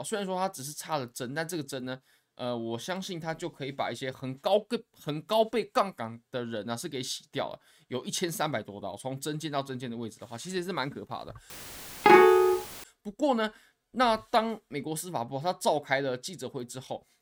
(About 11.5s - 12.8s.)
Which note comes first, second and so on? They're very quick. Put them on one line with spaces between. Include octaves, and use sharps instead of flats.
G#4 F#4 A4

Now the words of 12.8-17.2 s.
不过呢，那当美国司法部他召开了记者会之后，